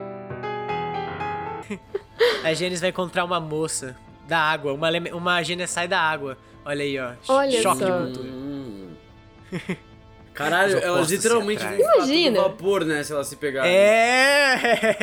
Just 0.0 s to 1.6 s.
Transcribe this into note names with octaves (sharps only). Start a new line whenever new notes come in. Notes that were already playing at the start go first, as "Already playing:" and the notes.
Already playing: B2 G3 E4
B2
G#4 G#5
E2 G#4 G#5
G4 G5
F#1
G#4 G#5
A4 A5